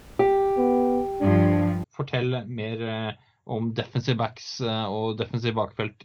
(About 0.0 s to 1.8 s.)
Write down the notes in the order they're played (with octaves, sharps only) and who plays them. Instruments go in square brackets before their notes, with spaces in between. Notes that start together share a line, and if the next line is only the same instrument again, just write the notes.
[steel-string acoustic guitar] G4
[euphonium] B3
[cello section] G2 F3 [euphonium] D4